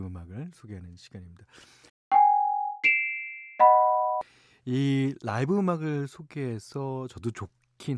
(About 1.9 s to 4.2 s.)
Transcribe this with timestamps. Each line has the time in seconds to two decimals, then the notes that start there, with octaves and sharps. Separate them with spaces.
2.12 G5 G#5
2.84 C7 D7 E7 F7
3.60 D#5 F#5 B5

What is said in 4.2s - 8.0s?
이 라이브 음악을 소개해서 저도 좋긴